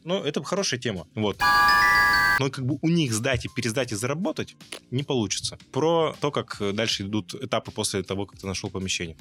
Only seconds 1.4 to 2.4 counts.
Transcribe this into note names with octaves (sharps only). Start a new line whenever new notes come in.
G#5 B5 D6 F#6 G#6
G#6
A6
B6
G#6
G6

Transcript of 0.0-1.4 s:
Но это хорошая тема. Вот.